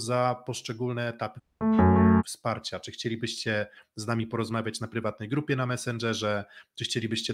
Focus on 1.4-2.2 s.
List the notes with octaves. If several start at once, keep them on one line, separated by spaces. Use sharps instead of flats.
A3
F#2
A3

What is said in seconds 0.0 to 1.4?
za poszczególne etapy